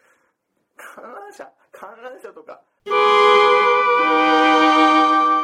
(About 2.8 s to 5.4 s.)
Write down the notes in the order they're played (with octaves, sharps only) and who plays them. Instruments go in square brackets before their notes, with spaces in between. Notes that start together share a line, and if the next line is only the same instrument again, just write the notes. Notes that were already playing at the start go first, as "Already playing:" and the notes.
[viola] G#4 C6 [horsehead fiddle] B4 [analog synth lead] D6
[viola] D#4 G5